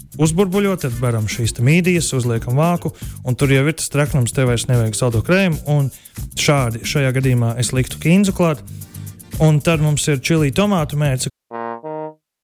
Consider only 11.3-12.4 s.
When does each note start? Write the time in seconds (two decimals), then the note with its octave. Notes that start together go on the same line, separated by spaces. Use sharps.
11.51 A#2
11.83 D#3